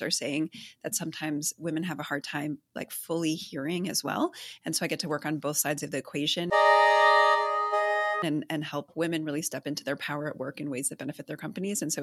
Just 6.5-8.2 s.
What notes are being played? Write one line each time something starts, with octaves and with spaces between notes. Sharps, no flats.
G#4 D5 D#5 A#5
G#4 D#5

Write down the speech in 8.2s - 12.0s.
and, and help women really step into their power at work in ways that benefit their companies. And so